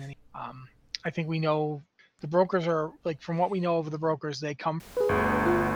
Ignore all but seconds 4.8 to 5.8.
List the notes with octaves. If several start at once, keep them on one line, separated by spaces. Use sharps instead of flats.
G#4 B4
G1 D2
F4 F#5